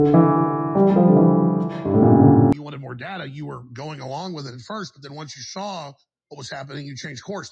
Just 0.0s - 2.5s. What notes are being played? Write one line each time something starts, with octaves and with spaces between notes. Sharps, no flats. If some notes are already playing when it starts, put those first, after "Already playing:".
Already playing: D3
E3
G3
G3
F3
D3
E3
G2
A2
A#2
C#3
D3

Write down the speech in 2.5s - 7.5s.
You wanted more data. You were going along with it at first, but then once you saw what was happening, you changed course.